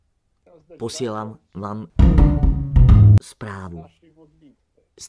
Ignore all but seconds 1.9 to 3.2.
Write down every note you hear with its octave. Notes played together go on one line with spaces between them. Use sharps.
D#3 F3
D3
C#3
B2
E2 G#2